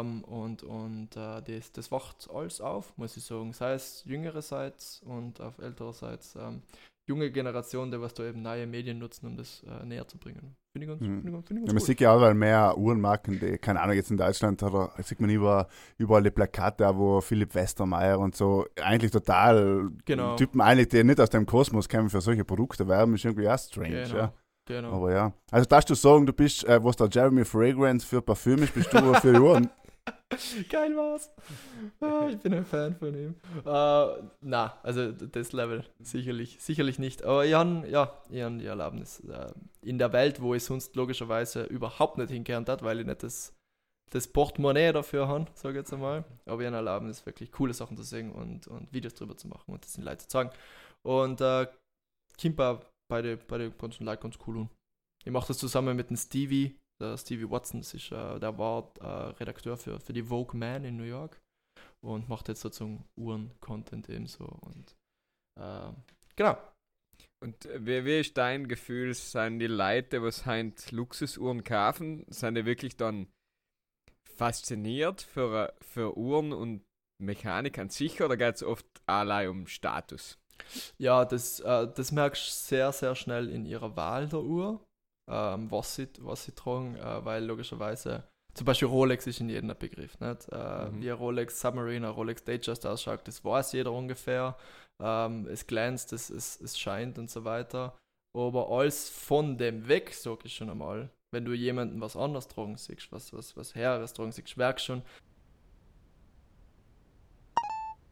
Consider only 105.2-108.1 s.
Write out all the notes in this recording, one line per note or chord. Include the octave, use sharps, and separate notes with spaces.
A#5
G#5
A5